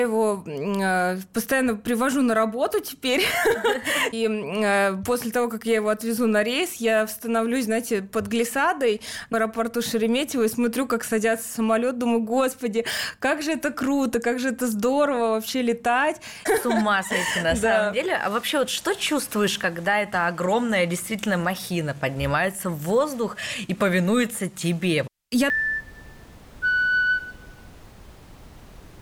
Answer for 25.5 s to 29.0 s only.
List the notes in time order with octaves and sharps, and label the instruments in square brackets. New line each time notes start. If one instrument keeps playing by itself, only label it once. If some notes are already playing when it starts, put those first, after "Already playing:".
Already playing: [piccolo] A6
F#6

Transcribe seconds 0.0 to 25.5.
его а, постоянно привожу на работу теперь. И а, после того, как я его отвезу на рейс, я становлюсь, знаете, под глиссадой в аэропорту Шереметьево и смотрю, как садятся самолет, думаю, господи, как же это круто, как же это здорово вообще летать. С ума сойти на самом деле. А вообще вот что чувствуешь, когда это огромная действительно махина? Медленно поднимается в воздух и повинуется тебе. Я